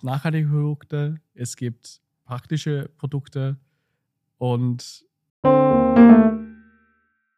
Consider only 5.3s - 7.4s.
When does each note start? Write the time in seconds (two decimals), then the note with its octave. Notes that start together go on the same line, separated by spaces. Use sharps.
5.44 D3 C4
5.70 D#2
5.96 D#2 A#3
6.09 A3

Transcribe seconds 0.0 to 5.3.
nachhaltige Produkte, es gibt praktische Produkte und